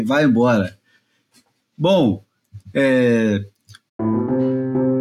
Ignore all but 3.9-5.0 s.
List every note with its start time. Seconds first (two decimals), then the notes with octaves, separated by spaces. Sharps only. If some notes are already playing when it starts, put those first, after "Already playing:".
3.99 A2
4.13 B2
4.28 C3
4.75 C3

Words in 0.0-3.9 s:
vai embora. Bom, é,